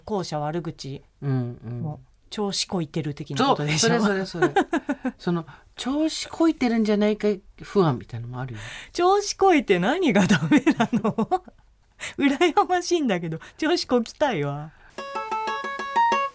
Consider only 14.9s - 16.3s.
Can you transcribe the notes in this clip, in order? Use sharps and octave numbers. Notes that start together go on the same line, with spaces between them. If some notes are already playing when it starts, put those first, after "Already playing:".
C#5
A4
A4
C#5
C#5
C#5
A#5
C#5